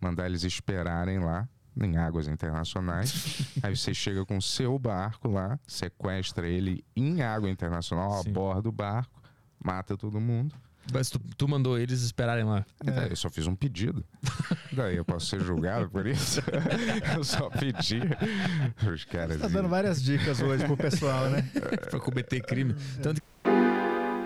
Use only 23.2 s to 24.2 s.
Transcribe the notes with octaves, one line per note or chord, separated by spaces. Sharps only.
G3 B3 F4 G4 G#4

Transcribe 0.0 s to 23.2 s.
mandar eles esperarem lá em águas internacionais. Aí você chega com o seu barco lá, sequestra ele em água internacional, Sim. aborda o barco, mata todo mundo. Mas tu, tu mandou eles esperarem lá. Aí daí Eu só fiz um pedido. Daí eu posso ser julgado por isso. eu só pedi. Os caras. Tá dando várias dicas hoje pro pessoal, né? pra cometer crime. Tanto